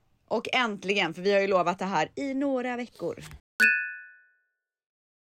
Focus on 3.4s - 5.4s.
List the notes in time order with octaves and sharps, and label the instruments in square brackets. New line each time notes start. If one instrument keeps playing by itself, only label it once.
[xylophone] F#6 G#6 A6 D#7 E7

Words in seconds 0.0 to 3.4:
Och äntligen, för vi har ju lovat det här i några veckor.